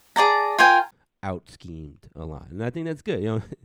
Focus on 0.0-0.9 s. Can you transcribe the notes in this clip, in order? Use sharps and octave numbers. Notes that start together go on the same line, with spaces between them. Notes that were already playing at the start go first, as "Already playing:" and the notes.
G#4 D5 A5 A#5
F4 A#4 G5 G#5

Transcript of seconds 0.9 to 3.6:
out schemed a lot, and I think that's good. You know,